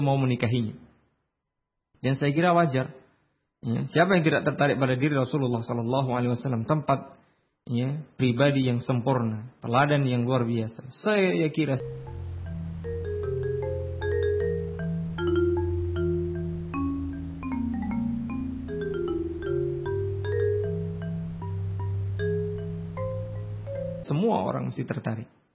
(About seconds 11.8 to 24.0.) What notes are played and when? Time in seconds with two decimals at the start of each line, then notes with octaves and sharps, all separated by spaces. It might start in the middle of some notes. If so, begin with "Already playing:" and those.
Already playing: C3 A#4
12.07 F2
12.46 E3
12.84 F2 A#4
13.05 G#4
13.23 C3 G4
13.43 G#4
13.62 F2 C5
14.01 F2 G#4
14.12 A#4
14.23 G#4
14.40 E3 A#4
14.79 E3
15.18 F2 F4
15.27 E4
15.36 F4
15.57 F2
15.96 E3 F4
16.36 E3
16.74 E2 C#4
17.13 E3
17.43 C4
17.52 E2 A#3
17.74 G3
17.82 G#3
17.91 C#3 A#3
18.30 E2 C4
18.68 E3 G#4
18.81 G4
18.94 F4
19.08 E2 E4
19.42 G4
19.46 C#3 F4
19.86 G2 G4
20.25 G2 G#4
20.32 A#4
20.40 G#4
20.64 E3
21.02 E3
21.41 G2
21.80 G2
22.19 E3 G#4
22.58 E3
22.97 G#2 C5
23.35 G#2
23.67 C#5
23.75 E3 C5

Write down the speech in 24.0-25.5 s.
semua orang mesti tertarik.